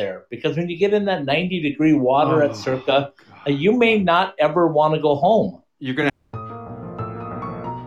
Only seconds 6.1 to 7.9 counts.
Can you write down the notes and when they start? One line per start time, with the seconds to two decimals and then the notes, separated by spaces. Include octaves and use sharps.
6.33 A2 D#6
6.50 A#3
6.66 B1
6.83 F3
6.99 A2 E6
7.15 A#3
7.20 D#6
7.31 B1
7.42 C#6
7.48 F3
7.64 B2 A#5